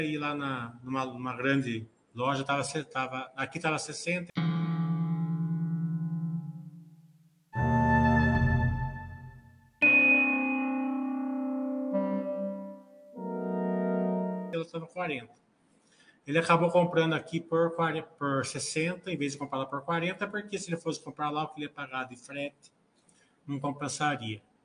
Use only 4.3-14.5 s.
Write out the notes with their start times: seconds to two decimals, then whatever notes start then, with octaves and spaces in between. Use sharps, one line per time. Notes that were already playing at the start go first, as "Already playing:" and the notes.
4.37 D3 E3 F3
7.56 D#2 B2 A5
8.35 F1
9.82 C4 D4 D#7
11.93 G3
13.16 F#3 A3 B3 D#4 A#4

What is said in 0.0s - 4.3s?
e lá na, numa, numa grande loja tava, tava aqui estava 60